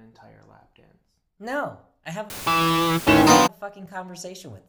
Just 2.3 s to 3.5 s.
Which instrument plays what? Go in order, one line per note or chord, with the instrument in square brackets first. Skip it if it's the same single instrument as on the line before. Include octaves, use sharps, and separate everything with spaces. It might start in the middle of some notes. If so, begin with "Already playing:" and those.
[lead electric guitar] E3
[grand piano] A1 A2 E7 [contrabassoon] D#3 [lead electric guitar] C#4
[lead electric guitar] F3 F#3 [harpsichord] B3 D#4 [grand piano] D4 F5 G5